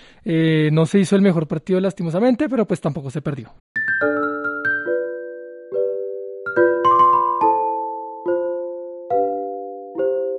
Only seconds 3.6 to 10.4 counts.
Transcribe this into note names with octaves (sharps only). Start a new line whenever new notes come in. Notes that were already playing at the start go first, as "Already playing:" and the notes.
A6
G6
D4 A4 D5 F6
E6
F6
F6
G6
F4 B4 D5
G4 B4 D5
F6
F4 B4 D5 G6
C6
D6
C6
B5
E4 A4 C5 A5
F4 C5
D4 G4 B4 F5
E4 G4 C5